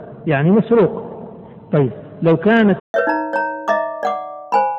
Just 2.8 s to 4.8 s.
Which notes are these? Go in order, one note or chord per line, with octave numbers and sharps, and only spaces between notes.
B4 C#5 E5
D#4 A#5
C#5 A#5
D#5 E5 A#5 D6
D5 F#5 D6
C5 G#5 B5